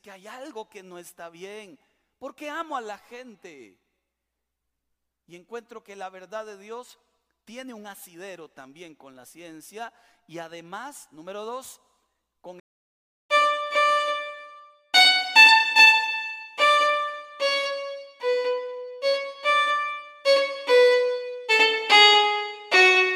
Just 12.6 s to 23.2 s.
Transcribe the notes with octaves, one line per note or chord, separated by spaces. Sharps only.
D5
D5
F#5
A5
A5
D5
C#5
B4
C#5
D5
C#5
B4
A4
G#4
F#4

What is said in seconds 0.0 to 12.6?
que hay algo que no está bien porque amo a la gente. Y encuentro que la verdad de Dios tiene un asidero también con la ciencia y además, número dos, con